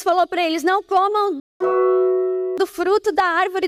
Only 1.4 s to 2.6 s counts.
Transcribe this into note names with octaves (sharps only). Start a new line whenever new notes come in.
F#4 B4 E5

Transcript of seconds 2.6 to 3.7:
do fruto da árvore